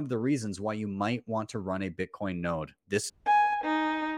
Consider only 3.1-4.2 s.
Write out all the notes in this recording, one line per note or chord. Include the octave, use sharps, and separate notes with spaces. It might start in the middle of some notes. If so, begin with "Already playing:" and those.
G#5
D#4